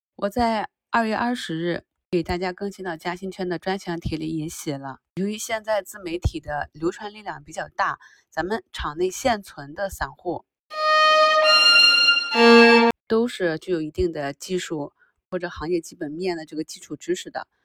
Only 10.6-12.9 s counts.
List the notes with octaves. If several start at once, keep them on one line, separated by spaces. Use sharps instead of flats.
D#5
F6
A#3 A5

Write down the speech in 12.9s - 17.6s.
都是具有一定的技术或者行业基本面的这个基础知识的，